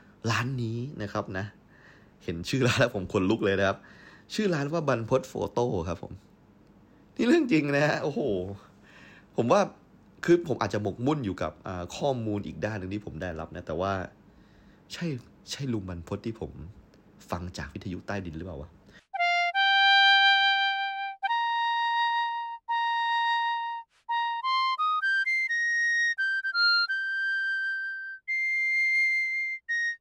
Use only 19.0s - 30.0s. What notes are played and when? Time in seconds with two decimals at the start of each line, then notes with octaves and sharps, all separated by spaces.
19.14 G5
19.18 F5
19.54 G5
21.23 G5
21.28 A#5
22.68 A#5
24.09 A#5
24.43 C6
24.78 D#6
25.02 G6
25.26 C7
25.49 A#6
26.18 G6
26.44 G6
26.53 F6
26.89 G6
28.28 C7
29.69 A#6